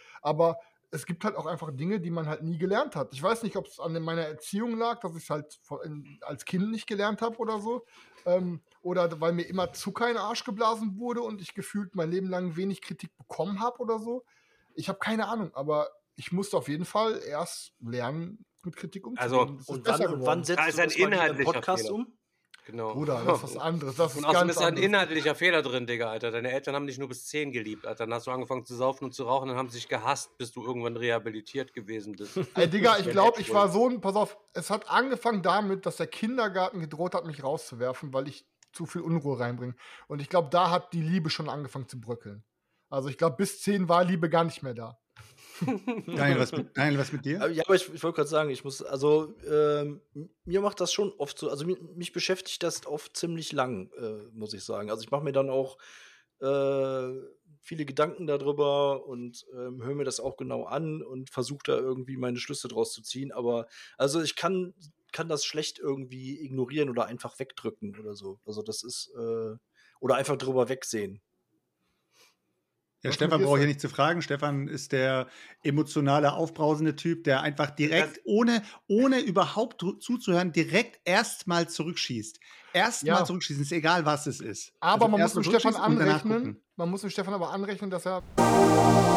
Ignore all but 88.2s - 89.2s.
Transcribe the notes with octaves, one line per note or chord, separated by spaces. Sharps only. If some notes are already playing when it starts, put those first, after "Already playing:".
A#2 F3 A#3 D#4 G4